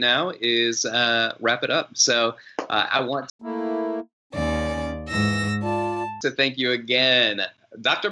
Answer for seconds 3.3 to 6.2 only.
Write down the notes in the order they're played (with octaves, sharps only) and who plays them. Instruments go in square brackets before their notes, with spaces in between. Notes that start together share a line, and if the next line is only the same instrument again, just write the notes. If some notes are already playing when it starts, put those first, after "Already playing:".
[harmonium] A3 A#3 E4
[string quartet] D#2 D5 [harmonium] C#4
[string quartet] G#2 E6 A#6 [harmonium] E3
[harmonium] F4 D5 [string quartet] A5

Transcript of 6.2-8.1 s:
to thank you again, Dr.